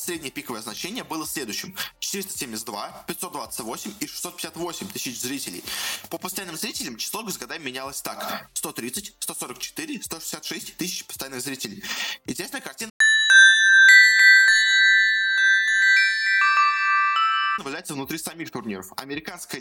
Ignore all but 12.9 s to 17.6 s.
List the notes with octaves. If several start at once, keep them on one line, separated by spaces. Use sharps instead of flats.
A6
G6
B6
B6
A6
G6
A6
B6
D7
B6
D6
D6
E6